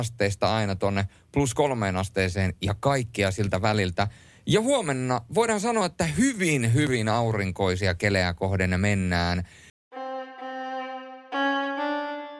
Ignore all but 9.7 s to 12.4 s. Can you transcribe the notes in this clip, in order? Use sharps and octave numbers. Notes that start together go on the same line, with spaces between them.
C4
C4
C#4
D4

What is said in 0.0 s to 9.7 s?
asteesta aina tuonne plus kolmeen asteeseen ja kaikkia siltä väliltä. Ja huomenna voidaan sanoa, että hyvin, hyvin aurinkoisia kelejä kohden mennään.